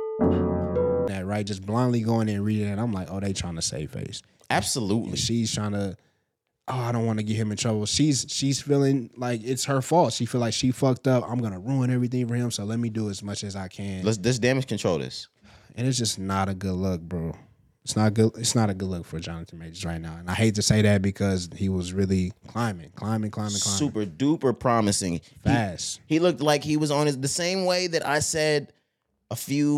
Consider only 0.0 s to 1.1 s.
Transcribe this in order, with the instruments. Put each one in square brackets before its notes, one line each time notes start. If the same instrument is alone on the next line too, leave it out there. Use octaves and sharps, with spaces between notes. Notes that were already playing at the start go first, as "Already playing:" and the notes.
Already playing: [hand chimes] A4
[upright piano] F#1 F2 D3 F#3 A3
[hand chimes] B4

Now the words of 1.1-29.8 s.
that right, just blindly going in and reading it. I'm like, oh, they trying to save face. Absolutely. She's trying to. Oh, I don't want to get him in trouble. She's she's feeling like it's her fault. She feel like she fucked up. I'm gonna ruin everything for him. So let me do as much as I can. Let's let's damage control this. and it's just not a good look, bro. It's not good. It's not a good look for Jonathan Majors right now. And I hate to say that because he was really climbing, climbing, climbing, climbing, Super duper promising. He- fast. He looked like he was on his the same way that I said a few